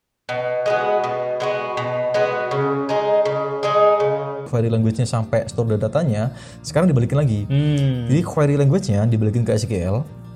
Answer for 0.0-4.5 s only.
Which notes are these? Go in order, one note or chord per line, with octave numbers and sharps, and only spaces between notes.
B2
G#3 B3 F#4
B2
G#3 B3 F#4
B2
G#3 B3 F#4
C#3
G#3 D#4 G#4
C#3
G#3 D#4 G#4
C#3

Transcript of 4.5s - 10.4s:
query language-nya sampai store the datanya, sekarang dibalikin lagi. Hmm. Jadi query language-nya dibalikin ke SQL.